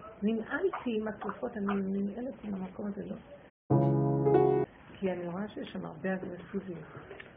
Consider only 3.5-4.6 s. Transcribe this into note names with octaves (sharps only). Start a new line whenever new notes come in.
C#2 C#3 E3
G#4
F#4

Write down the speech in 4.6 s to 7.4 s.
כי אני רואה שיש שם הרבה אגרסיביות.